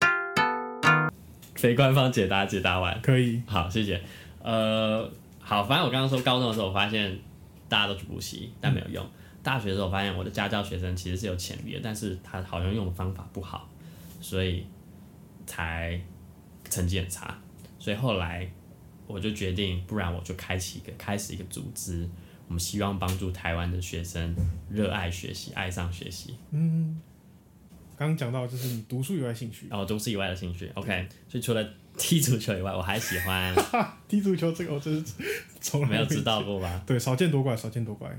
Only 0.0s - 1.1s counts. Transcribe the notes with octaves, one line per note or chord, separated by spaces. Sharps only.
F4 G4
B3 A4
D#3 B3 F4